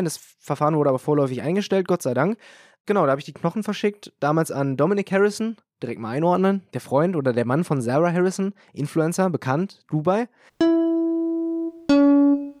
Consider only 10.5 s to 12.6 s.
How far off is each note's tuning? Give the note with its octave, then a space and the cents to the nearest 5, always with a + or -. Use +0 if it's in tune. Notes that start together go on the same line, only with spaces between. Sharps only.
E4 +5
C#4 +40